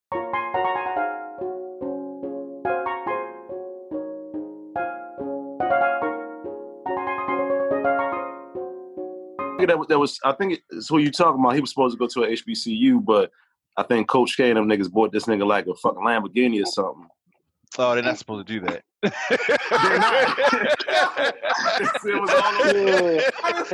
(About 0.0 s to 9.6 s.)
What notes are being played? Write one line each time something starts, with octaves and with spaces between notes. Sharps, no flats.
F4 A#4 C#5 A#5 C#6
G#5 C6
F#4 A#4 C#5 F#5 A#5
A#5 C#6
G#5 C6
F#5 A#5
D#4 G#4 C5 F5 G#5
F#4 C#5
C#4 F#4 C5
C#4 F4 G#4 C#5
F#4 C5 F5 G#5
A#5 C#6
F4 G#4 C5 G#5 C6
F#4 C#5
D#4 A#4 C#5
D#4 G#4 C5
F4 C5 F5 G#5
C#4 G#4 C#5
F4 C5 D#5 F#5
C#5 F5
F5 G#5
D#4 A#4 C#5 A#5 C#6
F4 G#4 C#5
C#4 F#4 C#5 F#5 A#5
G#5 C6
G#5 C6
C6 D#6
C#4 F#4 C5 G#5 C6
C#5
C#5
C#5
C#4 G#4 C#5 D#5
C#5 F5
A#5 C#6
F4 C5 C6 D#6
F#4 C5
D#4 F#4 C#5
C#4 G#4 C#5 C6 D#6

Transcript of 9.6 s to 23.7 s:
nigga that was, that was I think it's who you talking about. He was supposed to go to a HBCU, but I think Coach K and them niggas bought this nigga like a fucking Lamborghini or something. Oh, they're not supposed to do that. it was all over.